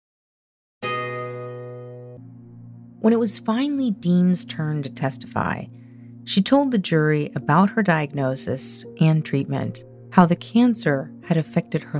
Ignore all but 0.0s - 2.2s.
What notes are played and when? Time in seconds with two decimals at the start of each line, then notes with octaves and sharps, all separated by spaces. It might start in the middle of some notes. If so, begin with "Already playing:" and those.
0.82 B2 G#4 D#5